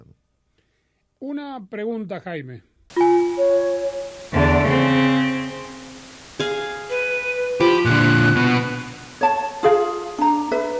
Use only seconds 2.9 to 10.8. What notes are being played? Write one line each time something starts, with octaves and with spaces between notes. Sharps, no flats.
F4 G#5
C#5
E2 D3
C#3 C4
G#4 F5
B4
F3 G4 B5
A#2 D3 F#6
B2 B3
C#5 A5
F4 G#4 F5
D4 A#5
B4 E5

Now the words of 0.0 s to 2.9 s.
¿no? Una pregunta, Jaime.